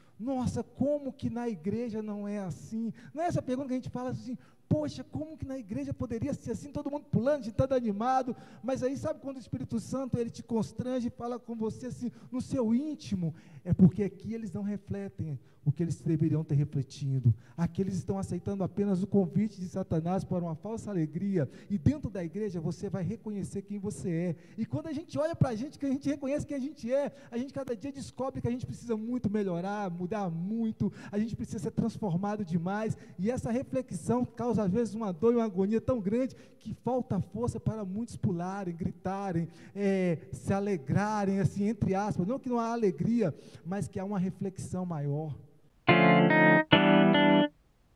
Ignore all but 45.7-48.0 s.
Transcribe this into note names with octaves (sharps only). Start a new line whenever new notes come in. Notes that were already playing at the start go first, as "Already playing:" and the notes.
D3 F3 A3 C#4 F4
D#4
E3 G3 B3 D4
D4